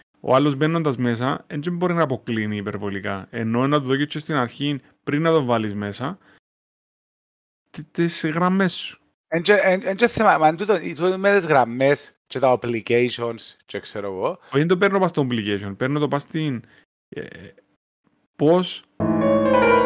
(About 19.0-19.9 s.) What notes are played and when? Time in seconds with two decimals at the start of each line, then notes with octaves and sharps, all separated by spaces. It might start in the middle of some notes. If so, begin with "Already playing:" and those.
Already playing: G#2 E3 A3
19.21 C#5
19.45 C5
19.53 B4
19.62 A#4
19.70 B4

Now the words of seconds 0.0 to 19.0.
ο άλλος μπαίνοντας μέσα, δεν μπορεί να αποκλίνει υπερβολικά. Ενώ να το δω και στην αρχή, πριν να το βάλεις μέσα, τε- τις γραμμές σου. Εν και- εν- εν και θέμα, μα τούτο, τούτο με τις γραμμές και τα applications και ξέρω εγώ, Όχι, δεν το παίρνω πας στο application, παίρνω το πας στην ε, πώς